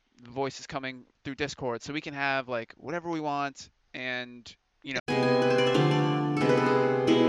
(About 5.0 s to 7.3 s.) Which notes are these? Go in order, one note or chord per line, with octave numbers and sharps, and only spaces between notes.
C3 G#3 B3 G#5
G#5
B4
C5
D5
E5
D3 F3 A3 F5
D5
C3 G#3 B3 A4 B4
B4
A4
G#4
B2 G#3 B3 E4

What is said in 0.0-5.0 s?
voices coming through Discord, so we can have like whatever we want, and you know,